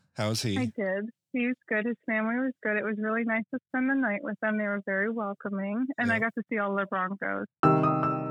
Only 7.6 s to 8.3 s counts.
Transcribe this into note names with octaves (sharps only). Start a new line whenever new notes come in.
C3 D#3 G3 E6
D#6
E6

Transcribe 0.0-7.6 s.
How's I he? I did. He was good. His family was good. It was really nice to spend the night with them. They were very welcoming, and Yeah. I got to see all the Broncos.